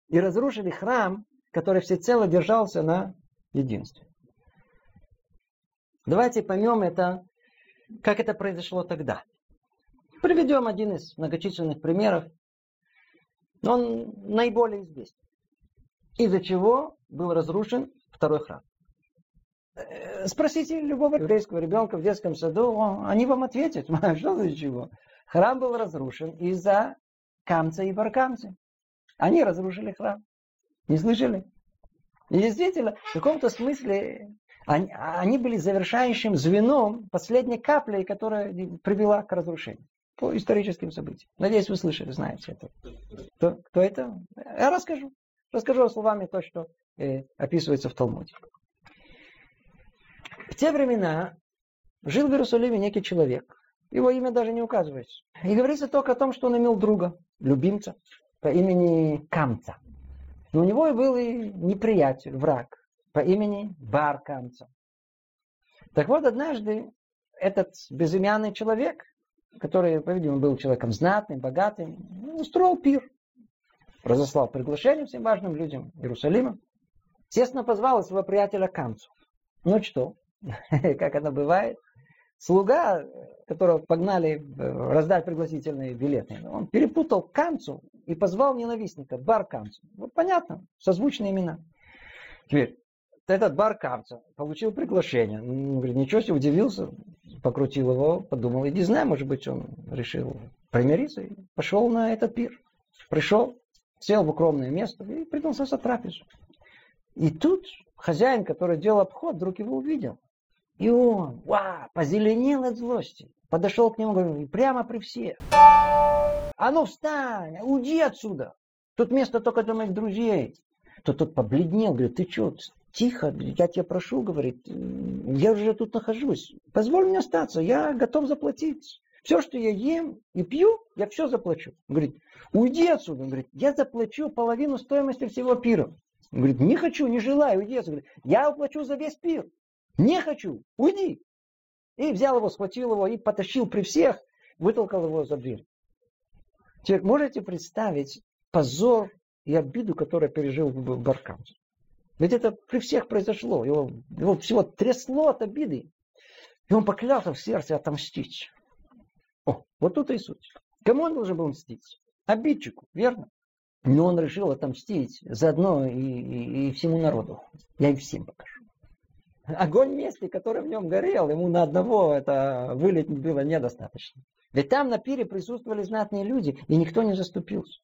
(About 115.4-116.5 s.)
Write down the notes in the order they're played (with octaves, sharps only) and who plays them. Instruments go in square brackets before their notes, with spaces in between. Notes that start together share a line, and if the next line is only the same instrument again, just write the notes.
[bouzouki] F#3 D5 A5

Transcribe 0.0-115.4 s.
И разрушили храм, который всецело держался на единстве. Давайте поймем это, как это произошло тогда. Приведем один из многочисленных примеров. Он наиболее известен. Из-за чего был разрушен второй храм. Э, спросите любого еврейского ребенка в детском саду, они вам ответят, что за чего. Храм был разрушен из-за камца и баркамцы. Они разрушили храм. Не слышали? И действительно, в каком-то смысле они, они были завершающим звеном, последней каплей, которая привела к разрушению. По историческим событиям. Надеюсь, вы слышали, знаете это. Кто, кто это? Я расскажу. Расскажу словами то, что э, описывается в Талмуде. В те времена жил в Иерусалиме некий человек. Его имя даже не указывается. И говорится только о том, что он имел друга, любимца по имени Камца. Но у него и был и неприятель, враг по имени Бар Камца. Так вот, однажды этот безымянный человек, который, по-видимому, был человеком знатным, богатым, устроил пир. Разослал приглашение всем важным людям Иерусалима. Естественно, позвал своего приятеля Камцу. Ну что, как это бывает, слуга, которого погнали раздать пригласительные билеты, он перепутал Камцу и позвал ненавистника, Бар Камцу. Вот понятно, созвучные имена. Теперь, этот Бар Камца получил приглашение. Он говорит, ничего себе, удивился, покрутил его, подумал, иди знай, может быть, он решил примириться и пошел на этот пир. Пришел, сел в укромное место и принялся за трапезу. И тут хозяин, который делал обход, вдруг его увидел. И он, ва, позеленел от злости. Подошел к нему, говорит, прямо при все.